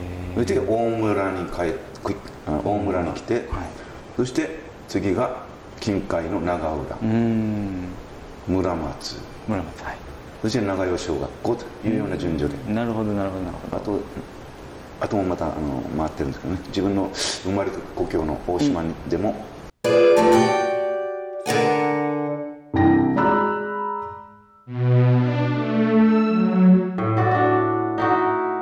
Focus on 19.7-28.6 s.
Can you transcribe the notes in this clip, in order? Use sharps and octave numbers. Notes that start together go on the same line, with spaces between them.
F4 G#4 B4 C5 D5
D#3 F3 A3 C4 G4
F#4 G4 D5 G5
D3 A#4 F#5 G#5
C2 E3 D4 G5 A#6
G#3 D5 A#5 B5 E6 F#6
B2
D4
A3
E6
F#3
A2
E4 F#4 D5
D4 F#4
D#4 E4 F#4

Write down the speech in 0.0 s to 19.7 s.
そして大村に帰大村に来て、はい、そして次が近海の長浦。村松。村松はい。そして長与小学校というような順序で。なるほどなるほどなるほど。あとあともまたあの回ってるんですけどね。自分の生まれた故郷の大島でも、